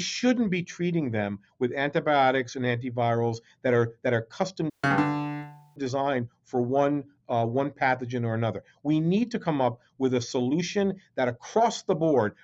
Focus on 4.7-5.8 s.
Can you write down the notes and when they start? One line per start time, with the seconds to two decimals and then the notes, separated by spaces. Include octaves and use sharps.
4.84 C#3
4.91 G2
4.98 D3